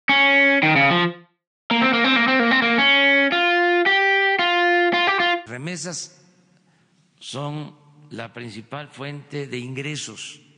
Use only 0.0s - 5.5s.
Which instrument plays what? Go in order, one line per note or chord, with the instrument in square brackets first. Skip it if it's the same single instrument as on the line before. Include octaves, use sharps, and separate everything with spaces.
[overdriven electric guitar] C#4
D#3
C#3
F3
A#3
C4
A#3
C4
A#3
C4
A#3
C4
A#3
C#4
F4
G4
F4
F4
G4
F4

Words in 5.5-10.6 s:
remesas son la principal fuente de ingresos